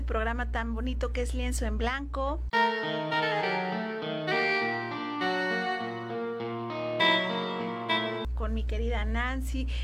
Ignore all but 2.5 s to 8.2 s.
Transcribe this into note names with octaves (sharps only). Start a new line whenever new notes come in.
A3 A#4
D#3
D#3 A#4
A4
G#4
F#3 G4
A3
D#3
F#4
A#3 G4
A#2
D4
F#3 F#4
A#3
A#2
A#3
A#2
D#4
F#3 E4
A#3
A#2
A3 E4